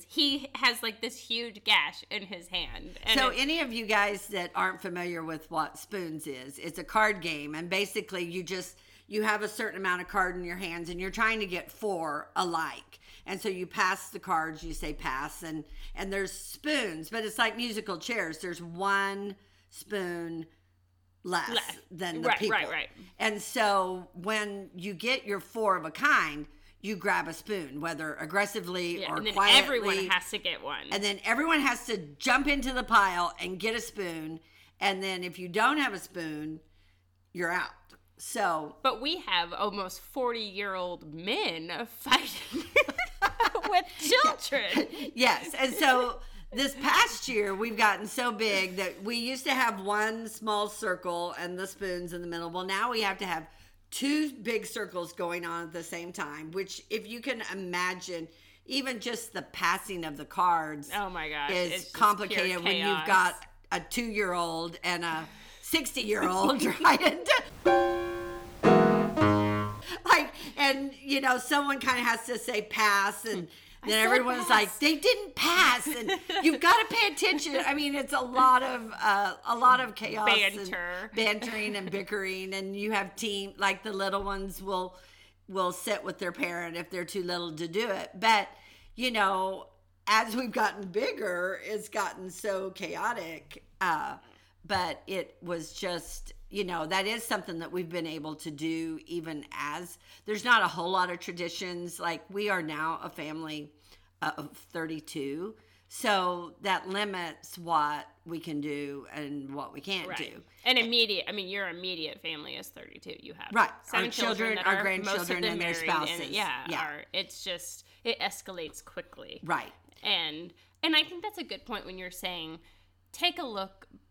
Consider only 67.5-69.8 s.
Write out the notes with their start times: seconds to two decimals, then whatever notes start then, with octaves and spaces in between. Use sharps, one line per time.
67.65 F4 C#5 G5
68.63 B1 E3 G#3 A#3 B3 F#4
69.17 G#2 D#4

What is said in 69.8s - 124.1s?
like and you know someone kind of has to say pass and then everyone's pass. like they didn't pass and you've got to pay attention i mean it's a lot of uh, a lot of chaos and Banter. bantering and bickering and you have team like the little ones will will sit with their parent if they're too little to do it. But you know as we've gotten bigger it's gotten so chaotic uh but it was just you know that is something that we've been able to do even as there's not a whole lot of traditions. Like we are now a family of 32 so that limits what we can do and what we can't Right. do And immediate, I mean, your immediate family is 32. You have Right. seven Our children, that our are- grandchildren, and their spouses. yeah, Yeah. Are, it's just, it escalates quickly. right And, and I think that's a good point when you're saying, take a look